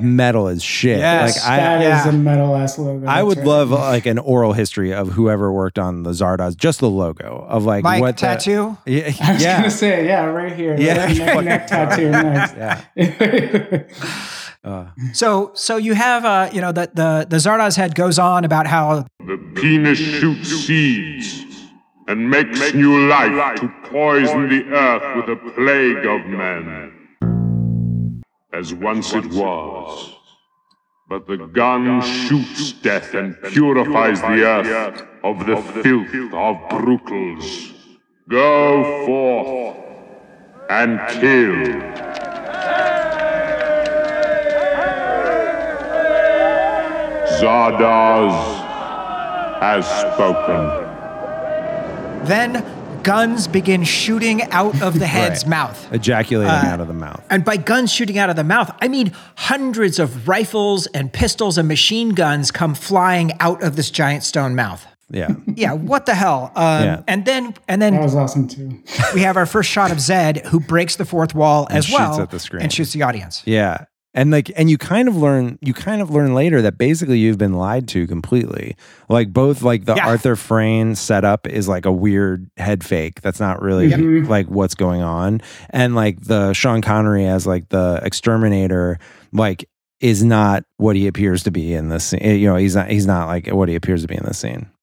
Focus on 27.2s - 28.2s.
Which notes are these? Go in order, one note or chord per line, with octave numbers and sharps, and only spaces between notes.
A#1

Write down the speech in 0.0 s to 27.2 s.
metal as shit. Yes, like I. That is yeah. a metal ass logo. I would right. love like an oral history of whoever worked on the Zardoz, just the logo of like Mike what the- tattoo. yeah, I was yeah. gonna say, yeah, right here. Yeah. Right neck, neck tattoo next. Uh, So, so you have, uh, you know, the the the Zardoz head goes on about how the penis shoots seeds and makes new life to poison the earth with a plague of men,